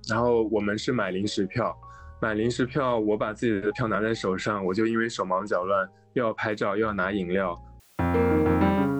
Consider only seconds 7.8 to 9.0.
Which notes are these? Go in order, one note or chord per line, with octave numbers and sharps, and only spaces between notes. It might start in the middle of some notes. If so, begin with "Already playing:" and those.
F2
A#3
D#3
F2
G3
C#3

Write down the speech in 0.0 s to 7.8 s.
然后我们是买临时票，买临时票，我把自己的票拿在手上，我就因为手忙脚乱，又要拍照又要拿饮料，